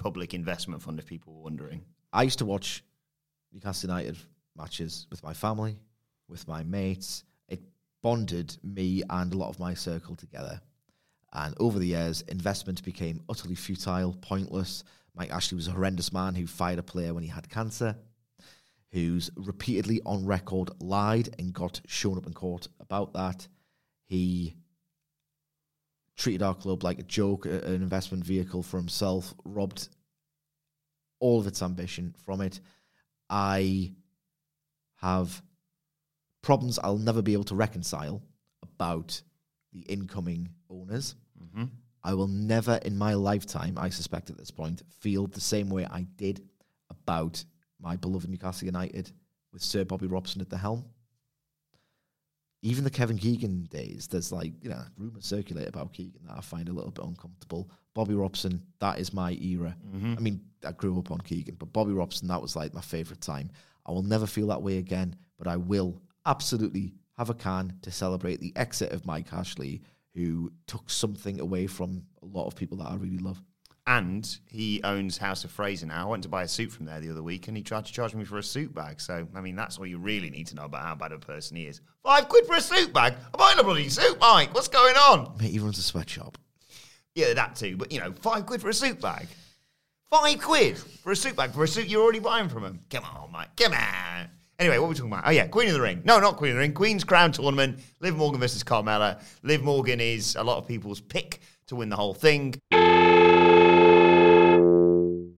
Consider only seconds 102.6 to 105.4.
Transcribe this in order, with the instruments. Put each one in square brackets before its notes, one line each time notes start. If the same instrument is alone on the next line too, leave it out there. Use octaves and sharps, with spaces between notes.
[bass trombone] F2 [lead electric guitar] G#4 A4